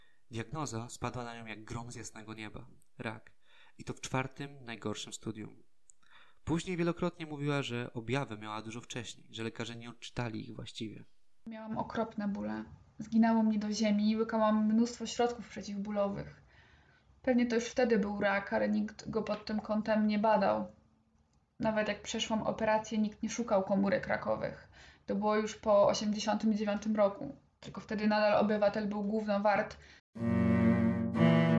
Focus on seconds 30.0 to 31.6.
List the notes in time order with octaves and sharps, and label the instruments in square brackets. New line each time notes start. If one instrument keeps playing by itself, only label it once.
[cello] F#2 A#2
A#2 E3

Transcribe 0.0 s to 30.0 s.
Diagnoza spadła na nią jak grom z jasnego nieba. Rak. I to w czwartym, najgorszym studium. Później wielokrotnie mówiła, że objawy miała dużo wcześniej, że lekarze nie odczytali ich właściwie. Miałam okropne bóle. Zginało mnie do ziemi i łykałam mnóstwo środków przeciwbólowych. Pewnie to już wtedy był rak, ale nikt go pod tym kątem nie badał. Nawet jak przeszłam operację, nikt nie szukał komórek rakowych. To było już po 89 roku. Tylko wtedy nadal obywatel był gówno wart,